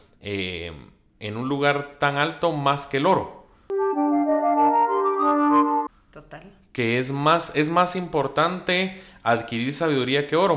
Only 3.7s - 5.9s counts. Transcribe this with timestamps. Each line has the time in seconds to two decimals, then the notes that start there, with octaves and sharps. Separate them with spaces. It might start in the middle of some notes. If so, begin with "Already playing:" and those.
Already playing: G4
3.79 A5
3.94 D4 G5
4.10 F5
4.25 D4 D#5
4.41 F5
4.56 A#4 A5
4.72 A#5
4.87 G4 C6
5.02 D6
5.18 D4 D#6
5.34 D6
5.49 A#4 C6
5.64 A5